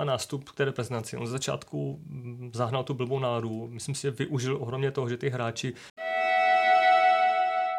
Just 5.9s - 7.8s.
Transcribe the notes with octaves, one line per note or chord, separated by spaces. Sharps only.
E5 F#5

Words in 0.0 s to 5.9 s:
nástup k té reprezentaci. On z začátku mm, zahnal tu blbou náru, myslím si, že využil ohromně toho, že ty hráči